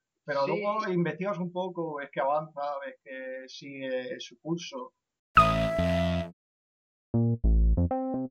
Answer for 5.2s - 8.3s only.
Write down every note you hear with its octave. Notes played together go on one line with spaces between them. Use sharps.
A1 E5 D#6
F2
A#2
A1
F2
C4
C3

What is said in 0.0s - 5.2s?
Pero luego investigas un poco, ves que avanza, ves que sigue su curso